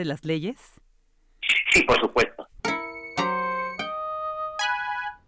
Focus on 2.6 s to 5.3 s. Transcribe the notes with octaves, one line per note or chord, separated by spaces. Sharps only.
E4 A#4 C#7
F#3 G4 C5 A#5
D#5 G5
G#5 B5 F#6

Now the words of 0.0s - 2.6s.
las leyes. Sí, por supuesto.